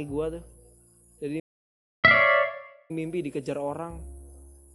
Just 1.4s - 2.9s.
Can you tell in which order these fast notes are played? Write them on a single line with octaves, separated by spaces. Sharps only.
E5 F5 D5 C#5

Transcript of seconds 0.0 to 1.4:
gue tuh. Jadi